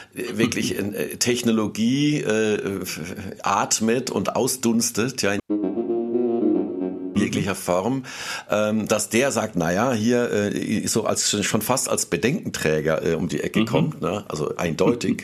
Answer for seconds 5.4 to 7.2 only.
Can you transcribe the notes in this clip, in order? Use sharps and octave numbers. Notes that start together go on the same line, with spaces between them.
G#2
F#2
A#2
A#2
B2
A#2
G#2
F#2
F#2